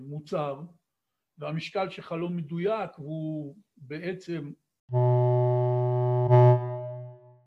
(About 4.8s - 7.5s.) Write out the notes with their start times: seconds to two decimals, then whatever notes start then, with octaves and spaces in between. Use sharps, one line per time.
4.92 B2
6.29 B2